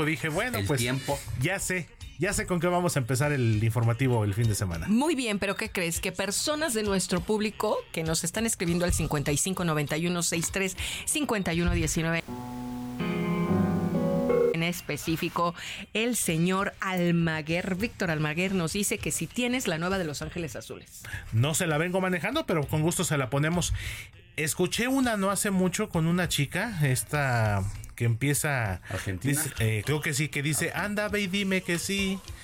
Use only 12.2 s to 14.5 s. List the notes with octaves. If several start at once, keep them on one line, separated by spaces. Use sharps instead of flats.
B2
E2 F3 G#3
G2 C4 F#4
B3 G#4 C#5
G4 A#4 B4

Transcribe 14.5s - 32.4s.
en específico, el señor Almaguer, Víctor Almaguer, nos dice que si tienes la nueva de Los Ángeles Azules. No se la vengo manejando, pero con gusto se la ponemos. Escuché una no hace mucho con una chica, esta que empieza. Argentina. dice, eh, creo que sí, que dice, anda, ve y dime que sí.